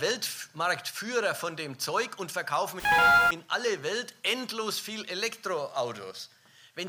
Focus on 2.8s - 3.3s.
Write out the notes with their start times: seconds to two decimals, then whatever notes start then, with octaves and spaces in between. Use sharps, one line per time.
2.85 G#5
2.92 B4
2.98 F5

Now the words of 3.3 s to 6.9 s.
in alle Welt endlos viel Elektroautos. Wenn